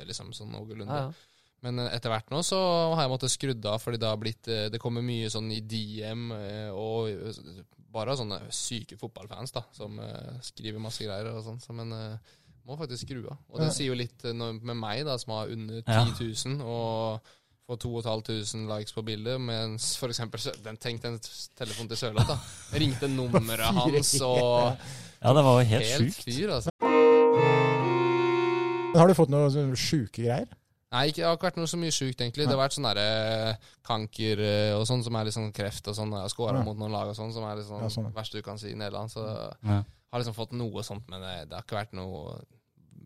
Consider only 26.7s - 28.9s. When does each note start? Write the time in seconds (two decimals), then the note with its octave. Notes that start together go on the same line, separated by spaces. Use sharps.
26.82 C4 D#4 A#4 C6
27.34 C3 D#3 A4
27.85 F4 F#4